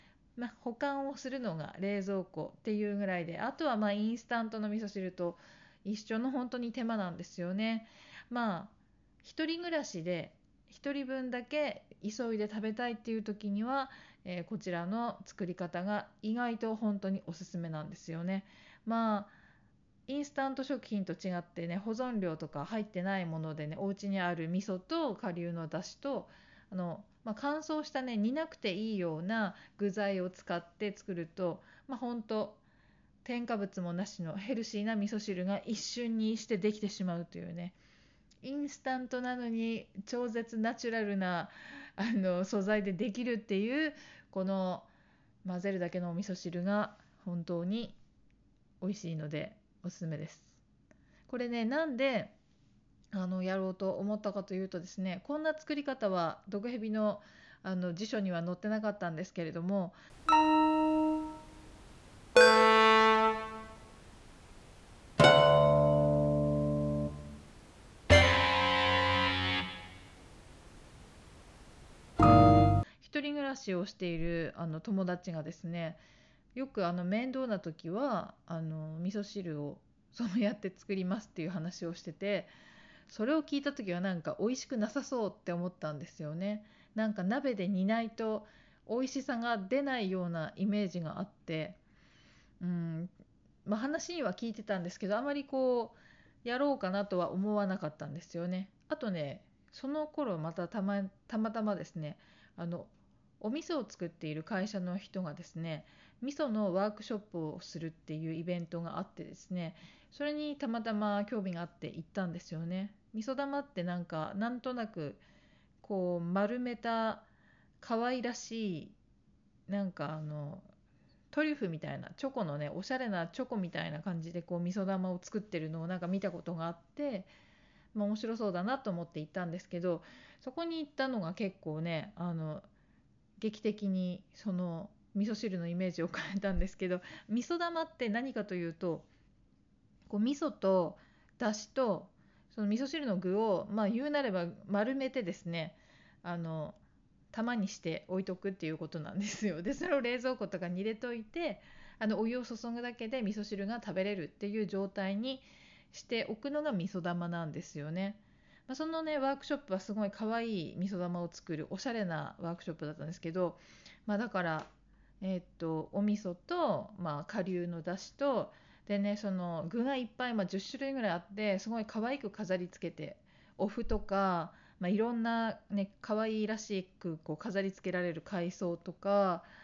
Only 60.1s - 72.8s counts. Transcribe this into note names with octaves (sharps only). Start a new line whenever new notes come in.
D#4 A#5 E6
A3 B4 G6
D2 F#5
F2 D3 F4 D5 F#5 G5 C7
F#2 C5 B5
G1 A#2 D#3 E3 G#3 F5 D#6